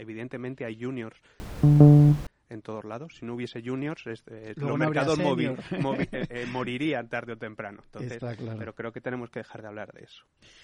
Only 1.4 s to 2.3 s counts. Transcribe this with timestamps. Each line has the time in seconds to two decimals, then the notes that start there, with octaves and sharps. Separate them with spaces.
1.63 D3
1.80 D3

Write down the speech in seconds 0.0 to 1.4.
Evidentemente hay juniors